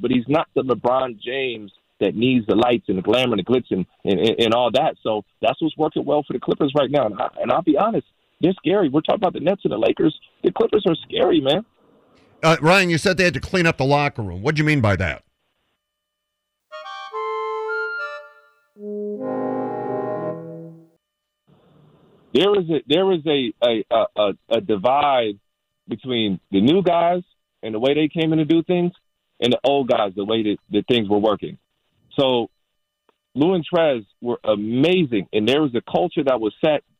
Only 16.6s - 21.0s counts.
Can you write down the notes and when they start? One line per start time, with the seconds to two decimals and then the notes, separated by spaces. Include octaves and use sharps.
16.72 D#5 C#6 F6
16.85 G5 C#6 D6
17.13 A4 C6
17.68 F6
17.99 D5 E6
18.79 G#3
19.17 B2 D#3 G#3 C4
19.84 C3
20.15 E3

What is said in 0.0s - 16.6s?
But he's not the LeBron James that needs the lights and the glamour and the glitz and, and, and all that. So that's what's working well for the Clippers right now. And, I, and I'll be honest, they're scary. We're talking about the Nets and the Lakers. The Clippers are scary, man. Uh, Ryan, you said they had to clean up the locker room. What do you mean by that?